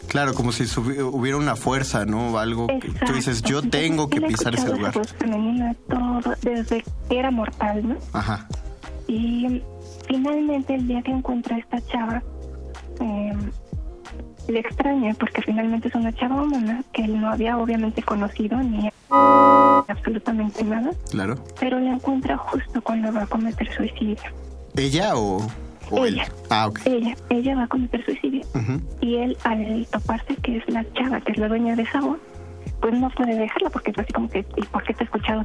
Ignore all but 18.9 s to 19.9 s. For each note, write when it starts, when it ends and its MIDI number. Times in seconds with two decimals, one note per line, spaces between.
19.12 19.79 38
19.12 19.79 61
19.12 19.79 83
19.12 19.79 87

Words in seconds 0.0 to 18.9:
Claro, como si hubiera una fuerza, ¿no? Algo que tú dices, yo tengo que pisar ese lugar. femenina todo, desde que era mortal, ¿no? Ajá. Y finalmente el día que encuentra a esta chava, eh, le extraña porque finalmente es una chava humana que él no había obviamente conocido ni